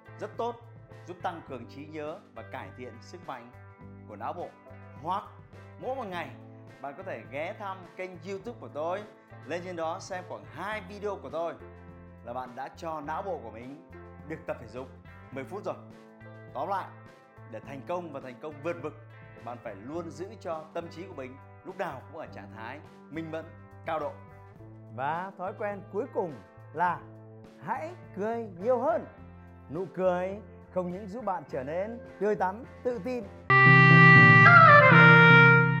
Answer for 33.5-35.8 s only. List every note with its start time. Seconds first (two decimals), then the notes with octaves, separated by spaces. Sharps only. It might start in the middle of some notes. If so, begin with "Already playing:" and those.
Already playing: C3 G4
33.66 C3 E3
33.91 C3 E3
34.16 A#2 D3
34.47 F5
34.58 E5
34.69 D5
34.81 C5
34.92 C3 E3 A#4
35.30 C3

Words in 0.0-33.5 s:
rất tốt giúp tăng cường trí nhớ và cải thiện sức mạnh của não bộ. Hoặc mỗi một ngày bạn có thể ghé thăm kênh YouTube của tôi, lên trên đó xem khoảng 2 video của tôi là bạn đã cho não bộ của mình được tập thể dục 10 phút rồi. Tóm lại, để thành công và thành công vượt bực bạn phải luôn giữ cho tâm trí của mình lúc nào cũng ở trạng thái minh mẫn, cao độ. Và thói quen cuối cùng là hãy cười nhiều hơn. Nụ cười không những giúp bạn trở nên tươi tắn, tự tin